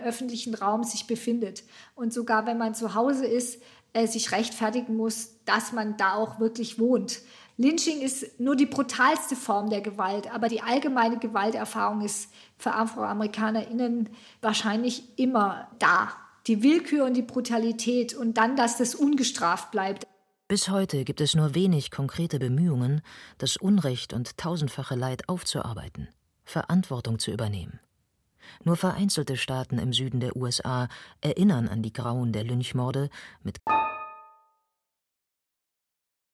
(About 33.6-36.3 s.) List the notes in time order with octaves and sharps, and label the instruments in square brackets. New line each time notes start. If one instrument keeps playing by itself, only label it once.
[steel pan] A5 D#6